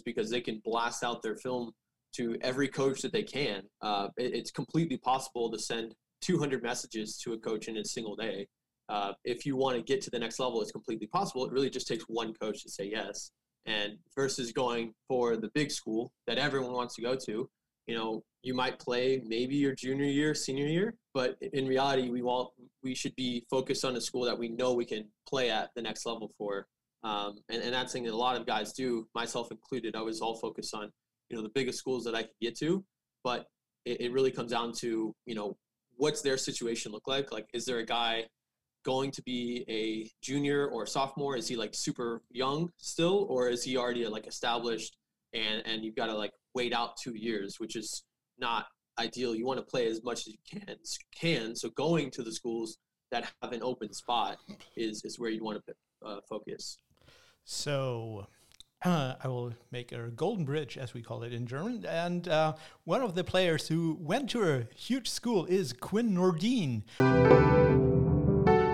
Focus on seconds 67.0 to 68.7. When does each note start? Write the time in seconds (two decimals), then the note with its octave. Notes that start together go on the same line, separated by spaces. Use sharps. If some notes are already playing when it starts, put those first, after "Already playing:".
Already playing: C3 G4 B4
67.10 E1
67.25 A4
67.30 D2 G4 B4
67.50 G3
67.69 C3
67.89 E1
68.07 D2
68.27 G3
68.46 G3 F#4 A4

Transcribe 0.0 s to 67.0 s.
because they can blast out their film to every coach that they can. Uh, it, it's completely possible to send 200 messages to a coach in a single day uh, if you want to get to the next level, it's completely possible. It really just takes one coach to say yes. And versus going for the big school that everyone wants to go to, you know, you might play maybe your junior year, senior year, but in reality, we want we should be focused on a school that we know we can play at the next level for. Um, and, and that's something that a lot of guys do, myself included. I was all focused on, you know, the biggest schools that I could get to, but it, it really comes down to, you know, what's their situation look like? Like, is there a guy going to be a junior or sophomore? Is he like super young still, or is he already like established and and you've got to like wait out two years, which is not ideal. You want to play as much as you can can. So going to the schools that have an open spot is is where you want to uh, focus. So uh, I will make a golden bridge, as we call it in German. And uh, one of the players who went to a huge school is Quinn Nordine,